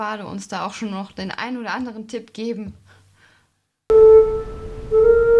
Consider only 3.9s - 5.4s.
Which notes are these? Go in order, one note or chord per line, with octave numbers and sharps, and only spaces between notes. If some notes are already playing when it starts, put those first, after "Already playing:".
Already playing: A4
A4
A#4